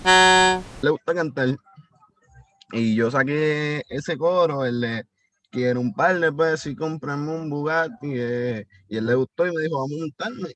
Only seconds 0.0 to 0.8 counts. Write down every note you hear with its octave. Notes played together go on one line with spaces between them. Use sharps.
F#3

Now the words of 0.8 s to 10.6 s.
le gusta cantar. Y yo saqué ese coro, el de quiero un par de pesos y cómprame un Bugatti. eh, y él le gustó y me dijo, vamos a montarme.